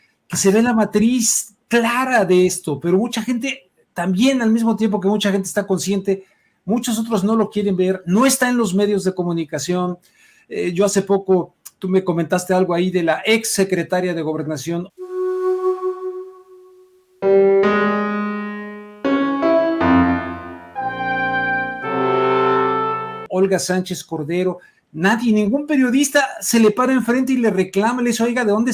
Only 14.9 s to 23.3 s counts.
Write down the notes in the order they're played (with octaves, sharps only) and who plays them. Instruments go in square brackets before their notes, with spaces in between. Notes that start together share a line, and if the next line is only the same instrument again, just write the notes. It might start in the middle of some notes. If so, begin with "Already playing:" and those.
[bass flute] F#4
[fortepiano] G3
G#3
C#4
E4
F2
[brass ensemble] A#1 C4 G5
[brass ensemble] C3 F#3 [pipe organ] A4